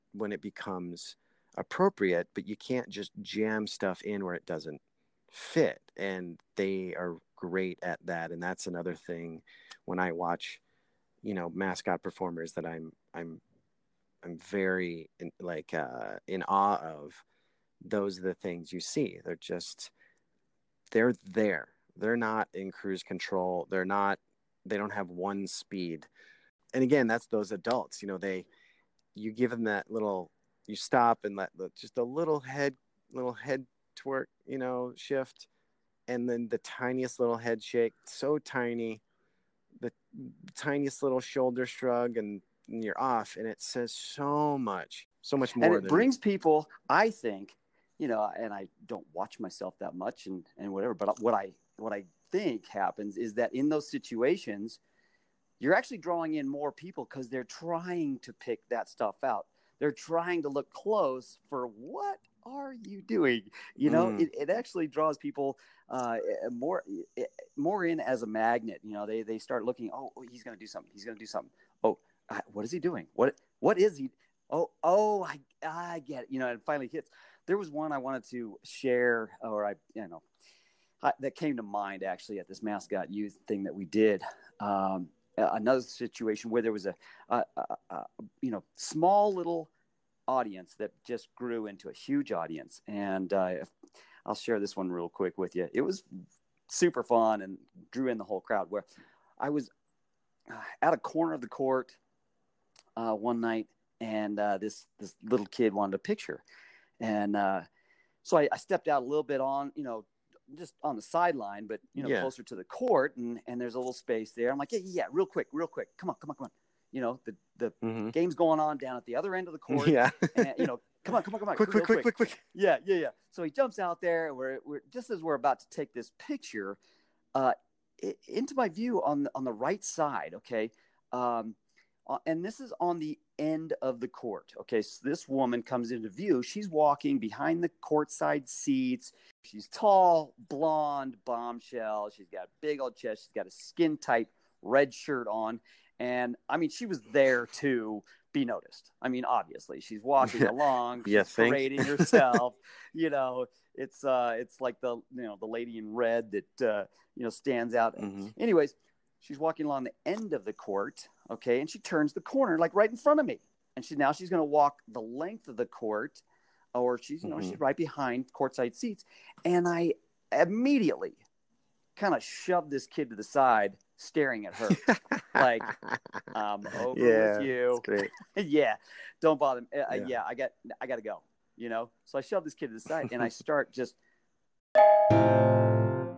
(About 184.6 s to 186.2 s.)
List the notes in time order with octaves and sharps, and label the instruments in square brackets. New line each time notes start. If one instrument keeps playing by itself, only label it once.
[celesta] D#5 E5 G#5
[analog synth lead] A2 [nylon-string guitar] C3 F3